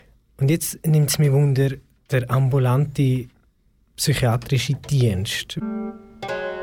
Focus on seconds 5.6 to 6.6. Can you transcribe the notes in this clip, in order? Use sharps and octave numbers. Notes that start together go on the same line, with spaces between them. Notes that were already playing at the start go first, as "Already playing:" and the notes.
Already playing: G3 A3
G3
F#3 G#3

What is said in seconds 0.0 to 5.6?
Und jetzt nimmt es mich wunder, der ambulante psychiatrische Dienst.